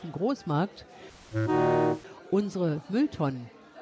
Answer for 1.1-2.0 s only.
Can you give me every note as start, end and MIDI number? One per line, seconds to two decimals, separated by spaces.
1.34 1.47 45
1.47 1.91 46
1.47 1.91 51
1.47 1.93 63
1.47 1.91 66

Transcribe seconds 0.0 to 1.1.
dem Großmarkt